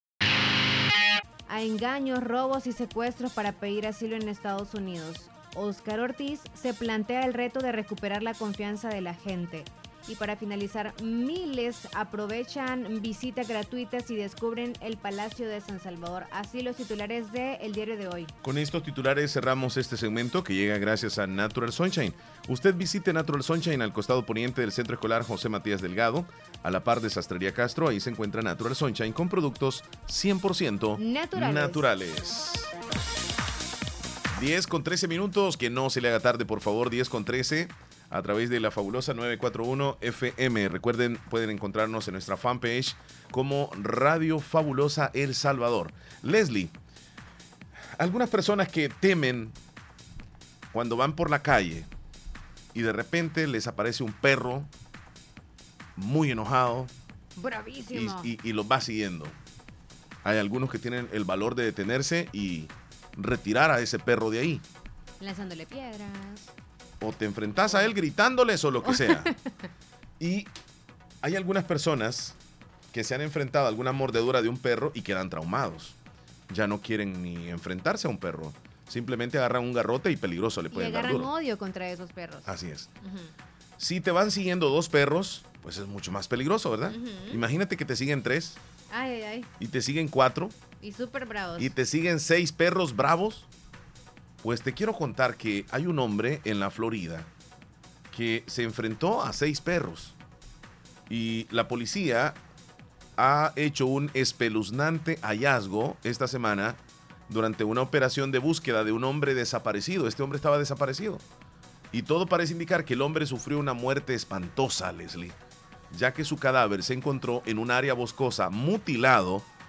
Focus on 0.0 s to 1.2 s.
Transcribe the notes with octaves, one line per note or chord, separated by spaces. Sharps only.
G#2 C3
G#4 D#5